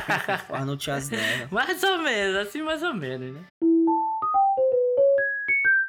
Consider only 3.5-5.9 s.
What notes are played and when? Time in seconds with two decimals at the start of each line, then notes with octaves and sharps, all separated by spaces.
3.62 E4
3.87 A5
4.22 D#6
4.34 G5
4.57 C5
4.72 B4
4.97 C#5
5.18 G#6
5.48 C#7
5.65 G6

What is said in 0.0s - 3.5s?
Arnold Schwarzenegger. Mais ou menos, assim mais ou menos, né?